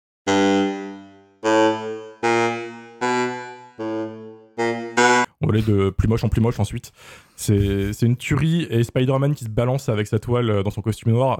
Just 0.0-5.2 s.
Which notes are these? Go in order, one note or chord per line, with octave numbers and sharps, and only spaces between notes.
G2
A2
A#2
B2
A2
A#2
B2